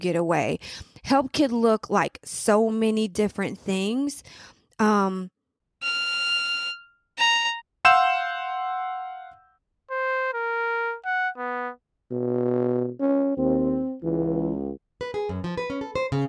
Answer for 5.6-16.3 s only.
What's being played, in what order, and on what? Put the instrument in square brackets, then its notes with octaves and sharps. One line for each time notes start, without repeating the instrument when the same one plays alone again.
[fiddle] F6
A#5
[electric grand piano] F5 F#5 C6 E6 G6 E7
[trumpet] C5
A#4
F#5
B3
[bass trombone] B2
C#4
[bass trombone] D#2 [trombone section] C4
[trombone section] C#2 [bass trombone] E3
[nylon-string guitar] B4
G#4
F#2
F3
B4
C#4
A4
C5
C#3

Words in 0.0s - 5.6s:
get away help could look like so many different things. Um,